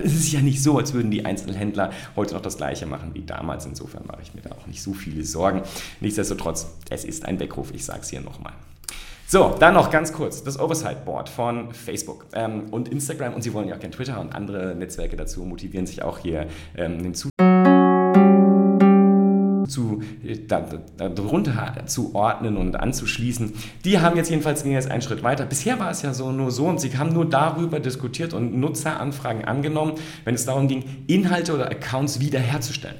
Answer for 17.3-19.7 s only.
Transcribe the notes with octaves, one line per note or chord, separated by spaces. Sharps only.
F#3
C#4
G3
G3